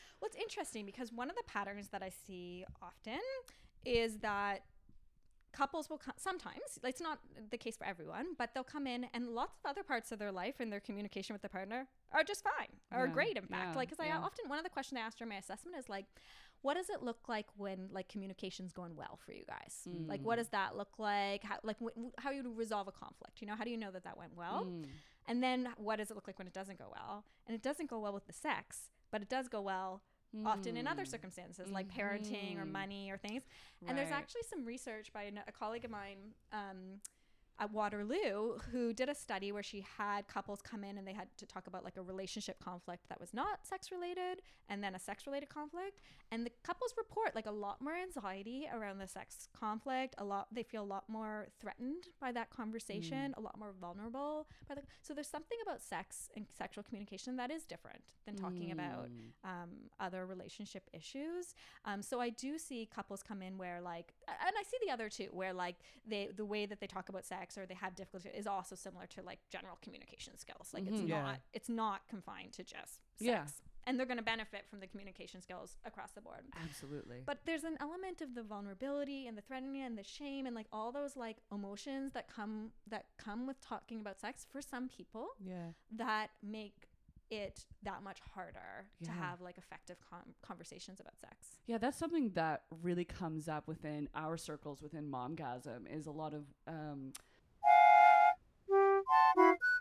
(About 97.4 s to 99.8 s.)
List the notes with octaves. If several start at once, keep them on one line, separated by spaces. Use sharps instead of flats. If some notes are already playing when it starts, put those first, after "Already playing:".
F5 F#5 G#5
G4
F#5 A5 C6
E4 F#4 F5 B5
F#6